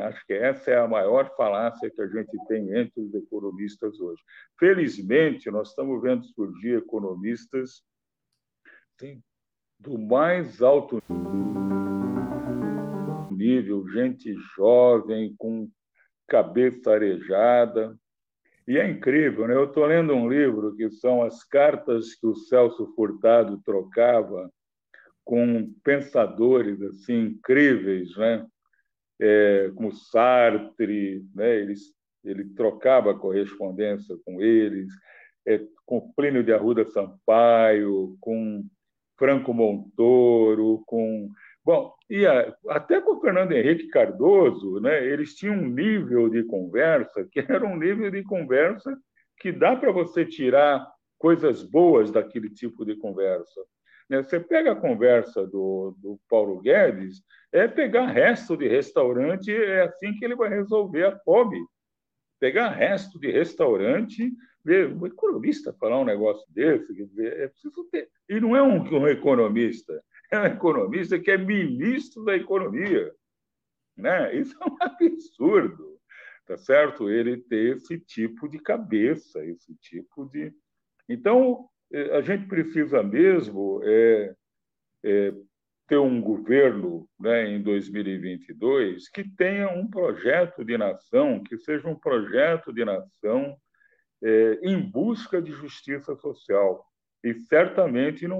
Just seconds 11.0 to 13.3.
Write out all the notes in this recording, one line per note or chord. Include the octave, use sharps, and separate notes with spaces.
F2 G3
G3
G2
G#2 C3
G2 G3
G3
G3
B2
C2
D4
B2 D4
D#3 G#3
D3
D4
G3
D#3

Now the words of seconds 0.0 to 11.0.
Acho que essa é a maior falácia que a gente tem entre os economistas hoje. Felizmente, nós estamos vendo surgir economistas do mais alto